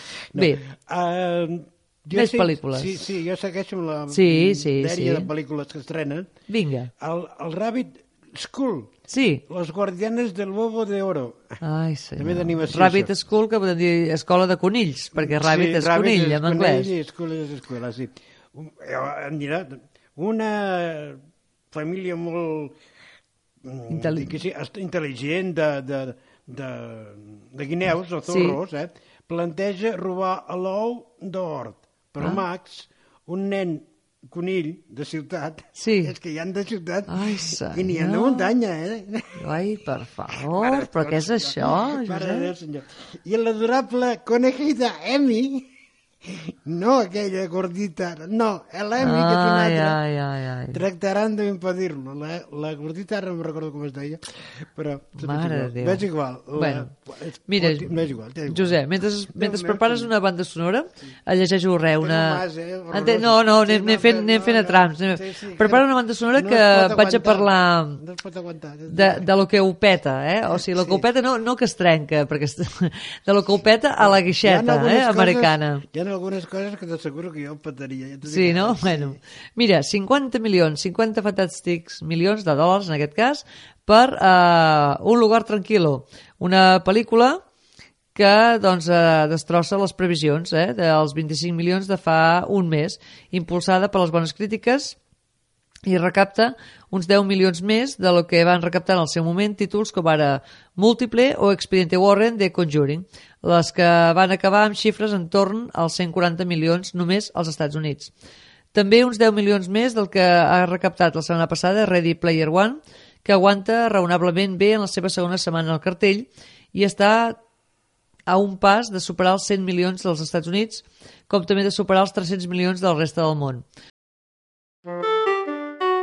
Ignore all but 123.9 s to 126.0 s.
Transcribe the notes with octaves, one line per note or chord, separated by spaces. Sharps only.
F3
A4
G4
D4
F#4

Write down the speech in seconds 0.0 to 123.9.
No. Bé, Uh, Més pel·lícules. Sí, sí, jo segueixo amb la Sí, sí, sèrie sí. de pel·lícules que estrenen. vinga. El, el Rabbit School. Sí. Los guardianes del huevo de oro. Ai, senyor. També d'animació, Rabbit això. School, que podem dir escola de conills, perquè Rabbit és conill, en anglès. Sí, School és escola, sí. Eh, Em dirà, una família molt mm, Intel- dic que sí, intel·ligent de, de, de, de guineus o Sí. zorros, eh? Planteja robar a l'ou d'hort. Però Ah. Max, un nen conill de ciutat, Sí. és que hi han de ciutat Ai, i n'hi ha de muntanya, eh? Ai, per favor, però què és això, Mare de Déu, Josep? senyor. I l'adorable conejita Emi, no aquella gordita, no, l'Emi, que és una altra, ai, ai, ai. tractaran d'impedir-lo. La, la gordita ara no recordo com es deia, però Mare de Déu. és igual. La, Bueno, és- Mira, no és igual, igual. Josep, mentre, mentre prepares una banda sonora, llegeixo res, una... mas, eh. Ente- No, no, Sí, anem, anem fent, anem fent a trams. anem- Sí, sí, Prepara una banda sonora no que vaig a parlar No aguantar. de, de lo que ho peta, eh? O sigui, lo que ho peta no, no que es trenca, perquè es- de lo que ho peta a la guixeta, eh? Americana. Hi ha algunes coses que t'asseguro que jo petaria. Ja Sí, no? ara. Bueno, mira, 50 milions, 50 fantàstics milions de dòlars, en aquest cas, per uh, Un lugar tranquil·lo, una pel·lícula que doncs, eh, destrossa les previsions eh, dels 25 milions de fa un mes, impulsada per les bones crítiques i recapta uns 10 milions més de lo que van recaptar en el seu moment títols com ara Múltiple o Expediente Warren de Conjuring, les que van acabar amb xifres en torn als 140 milions només als Estats Units. També uns 10 milions més del que ha recaptat la setmana passada Ready Player One, que aguanta raonablement bé en la seva segona setmana al cartell i està a un pas de superar els 100 milions dels Estats Units, com també de superar els 300 milions del reste del món.